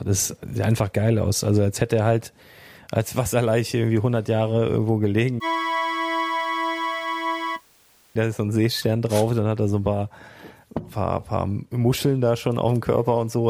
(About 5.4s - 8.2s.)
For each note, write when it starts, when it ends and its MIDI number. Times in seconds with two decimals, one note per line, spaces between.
5.41 7.55 64
5.41 7.55 83
5.41 7.55 85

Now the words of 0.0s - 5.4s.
Das sieht einfach geil aus. Also als hätte er halt als Wasserleiche irgendwie 100 Jahre irgendwo gelegen.